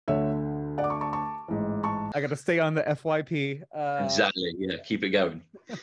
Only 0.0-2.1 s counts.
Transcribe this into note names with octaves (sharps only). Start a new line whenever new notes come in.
D2 D3 C#5 E5
D5 F#5
D6
A5 C#6
A5 C#6
A5 C#6
A1 G#2 E3
A5 C#6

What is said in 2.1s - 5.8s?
I gotta stay on the fyp uh, exactly yeah keep it going.